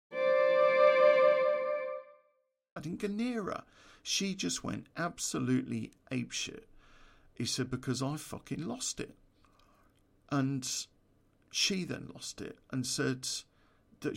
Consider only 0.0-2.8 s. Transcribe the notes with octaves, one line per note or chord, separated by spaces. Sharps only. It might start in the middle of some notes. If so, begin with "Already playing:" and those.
C5 D5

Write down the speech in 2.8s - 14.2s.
I didn't go near her. She just went absolutely apeshit. He said, Because I fucking lost it. And she then lost it and said, that